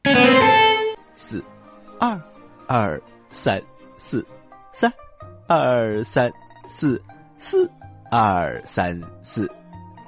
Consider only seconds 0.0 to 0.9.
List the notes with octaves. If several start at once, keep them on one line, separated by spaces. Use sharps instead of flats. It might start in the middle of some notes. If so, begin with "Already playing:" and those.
C#4
B3
C4
C5
A4